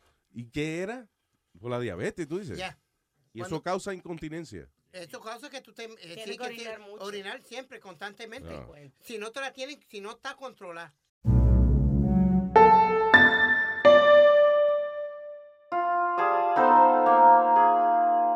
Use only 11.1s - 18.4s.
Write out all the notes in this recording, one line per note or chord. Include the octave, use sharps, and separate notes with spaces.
B1 A2
C#2
F#3
A4
A6
D5
F4
G3 G#4 A5 D#6
B3 D#4 A4 C5
A#3
G#4